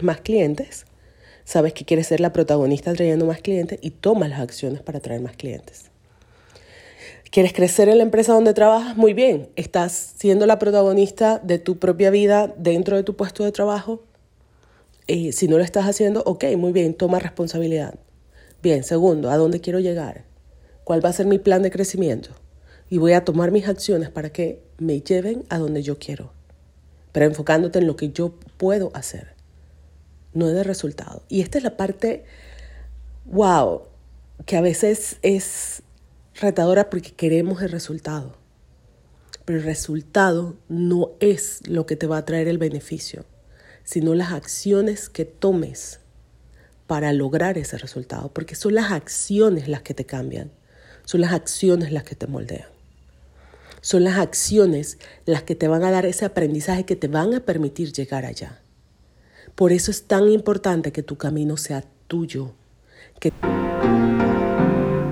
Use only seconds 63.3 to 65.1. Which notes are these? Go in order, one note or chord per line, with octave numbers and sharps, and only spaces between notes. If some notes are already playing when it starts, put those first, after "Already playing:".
G2 F3 C4 A#4
A#2 A#3 G4
G2 G3 C4 F4 A#4
F2 D3 G3 C4